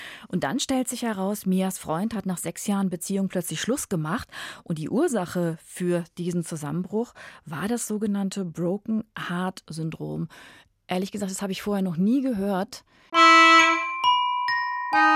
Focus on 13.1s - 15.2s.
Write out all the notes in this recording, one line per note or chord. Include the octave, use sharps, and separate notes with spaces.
E4 C6
D7
B5
A#6
D#4 G#5